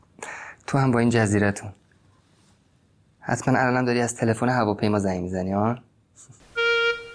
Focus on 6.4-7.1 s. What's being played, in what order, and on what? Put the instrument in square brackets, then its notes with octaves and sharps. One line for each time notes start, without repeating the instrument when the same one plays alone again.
[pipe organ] A#4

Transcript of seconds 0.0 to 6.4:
تو هم با این جزیرتون حتما الانم داری از تلفن هواپیما زنگ می‌زنی آن